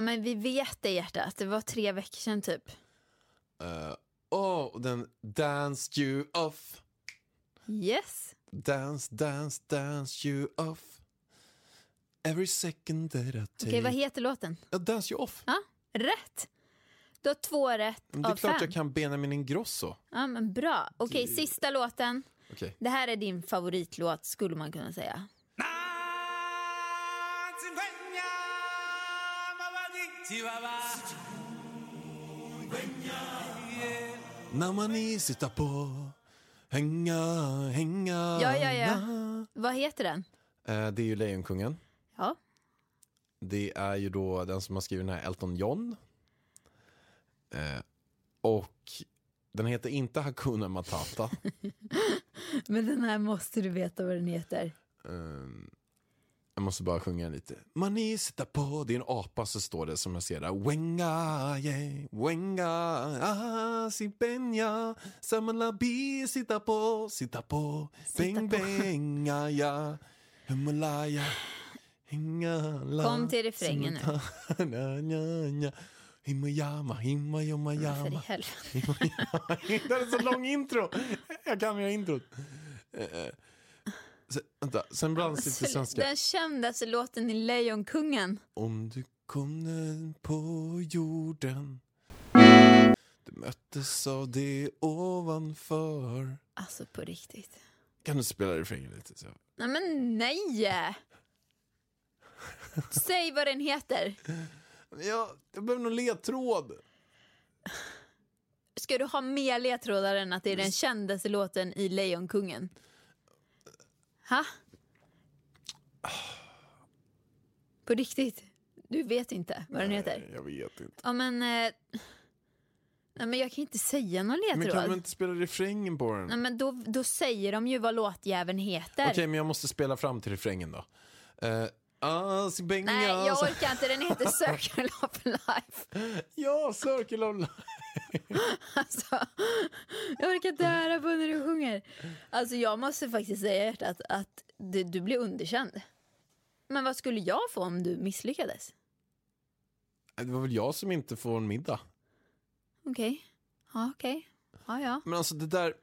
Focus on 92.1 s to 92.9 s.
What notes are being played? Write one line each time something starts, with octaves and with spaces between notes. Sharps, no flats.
A2 B3 E4 F#4